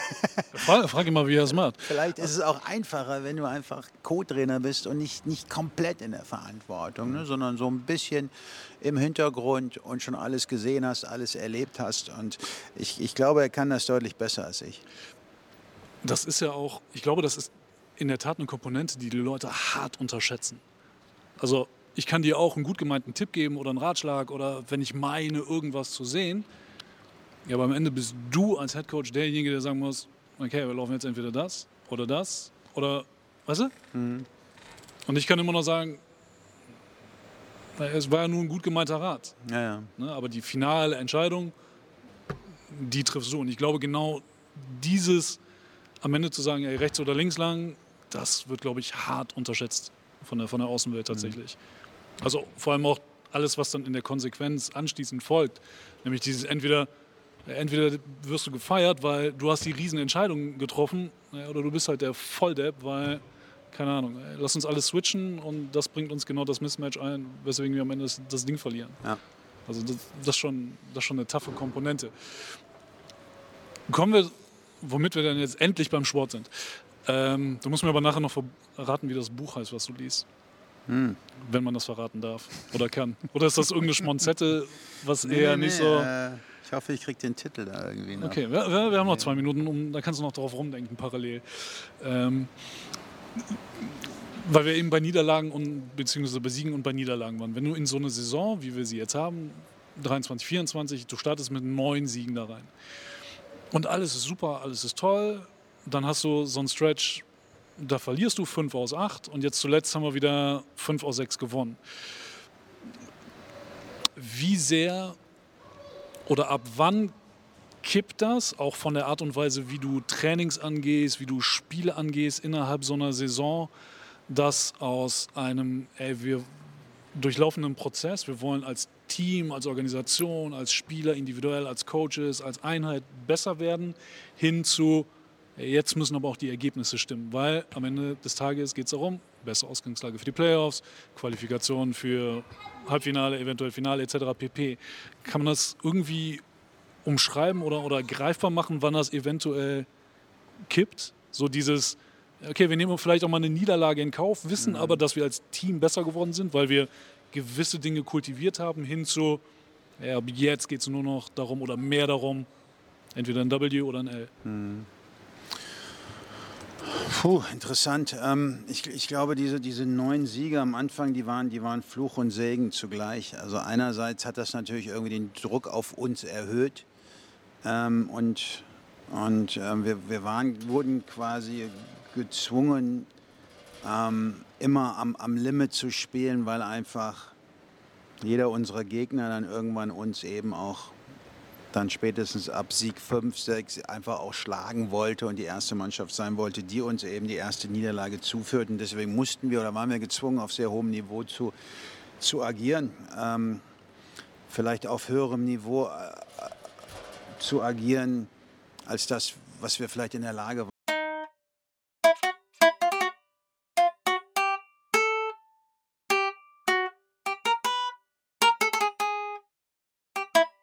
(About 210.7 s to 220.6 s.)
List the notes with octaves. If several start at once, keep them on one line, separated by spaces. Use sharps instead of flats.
D#4
E4
F#4
E4
F4
G4
F#4
F4
F#4
G4
A4
G4
F#4
G4
A#4
B4
A#4
A4
A4
G#4
G#4
G4
E4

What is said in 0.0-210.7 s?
Frage, frage mal, wie er es macht. Vielleicht ist es auch einfacher, wenn du einfach Co-Trainer bist und nicht, nicht komplett in der Verantwortung, ne, sondern so ein bisschen im Hintergrund und schon alles gesehen hast, alles erlebt hast. Und ich, ich glaube, er kann das deutlich besser als ich. Das ist ja auch, ich glaube, das ist in der Tat eine Komponente, die die Leute hart unterschätzen. Also ich kann dir auch einen gut gemeinten Tipp geben oder einen Ratschlag oder wenn ich meine, irgendwas zu sehen. Ja, aber am Ende bist du als Headcoach derjenige, der sagen muss, okay, wir laufen jetzt entweder das oder das oder, weißt du? Mhm. Und ich kann immer noch sagen, es war ja nur ein gut gemeinter Rat. Ja, ja. Ne, aber die finale Entscheidung, die triffst du. Und ich glaube, genau dieses am Ende zu sagen, ey, rechts oder links lang, das wird, glaube ich, hart unterschätzt von der, von der Außenwelt tatsächlich. Mhm. Also vor allem auch alles, was dann in der Konsequenz anschließend folgt. Nämlich dieses entweder, entweder wirst du gefeiert, weil du hast die riesen Entscheidungen getroffen, oder du bist halt der Volldepp, weil, keine Ahnung, ey, lass uns alles switchen und das bringt uns genau das Mismatch ein, weswegen wir am Ende das, das Ding verlieren. Ja. Also das, das, ist schon, das ist schon eine taffe Komponente. Kommen wir womit wir dann jetzt endlich beim Sport sind. Ähm, du musst mir aber nachher noch verraten, wie das Buch heißt, was du liest. Hm. Wenn man das verraten darf oder kann. Oder ist das irgendeine Schmonzette, was nee, eher nee, nicht so. Äh, ich hoffe, ich kriege den Titel da irgendwie noch. Okay, wir, wir, haben noch zwei Minuten, um, da kannst du noch drauf rumdenken, parallel. Ähm, weil wir eben bei Niederlagen und beziehungsweise bei Siegen und bei Niederlagen waren. Wenn du in so eine Saison, wie wir sie jetzt haben, 23, 24, du startest mit neun Siegen da rein und alles ist super, alles ist toll. Dann hast du so einen Stretch, da verlierst du 5 aus 8 und jetzt zuletzt haben wir wieder 5 aus 6 gewonnen. Wie sehr oder ab wann kippt das, auch von der Art und Weise, wie du Trainings angehst, wie du Spiele angehst innerhalb so einer Saison, dass aus einem, ey, wir durchlaufen einen Prozess, wir wollen als Team, als Organisation, als Spieler, individuell, als Coaches, als Einheit besser werden, hin zu, jetzt müssen aber auch die Ergebnisse stimmen, weil am Ende des Tages geht es darum, bessere Ausgangslage für die Playoffs, Qualifikation für Halbfinale, eventuell Finale etc. pp. Kann man das irgendwie umschreiben oder, oder greifbar machen, wann das eventuell kippt? So dieses, okay, wir nehmen vielleicht auch mal eine Niederlage in Kauf, wissen mhm. aber, dass wir als Team besser geworden sind, weil wir gewisse Dinge kultiviert haben, hin zu, ja, jetzt geht es nur noch darum oder mehr darum, entweder ein W oder ein L. Mhm. Puh, interessant. Ähm, ich, ich, glaube, diese, diese neun Siege am Anfang, die waren, die waren Fluch und Segen zugleich. Also einerseits hat das natürlich irgendwie den Druck auf uns erhöht ähm, und, und ähm, wir, wir waren, wurden quasi gezwungen, ähm, immer am, am Limit zu spielen, weil einfach jeder unserer Gegner dann irgendwann uns eben auch dann spätestens ab Sieg 5, 6 einfach auch schlagen wollte und die erste Mannschaft sein wollte, die uns eben die erste Niederlage zuführt. Und deswegen mussten wir oder waren wir gezwungen, auf sehr hohem Niveau zu, zu agieren. Ähm, vielleicht auf höherem Niveau äh, zu agieren, als das, was wir vielleicht in der Lage